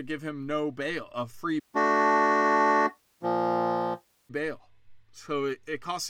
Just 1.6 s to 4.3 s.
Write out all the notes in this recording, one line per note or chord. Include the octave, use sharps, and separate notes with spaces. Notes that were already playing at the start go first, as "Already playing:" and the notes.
A3 D4 F#4
A#2 F3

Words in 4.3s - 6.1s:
bail. So it, it costs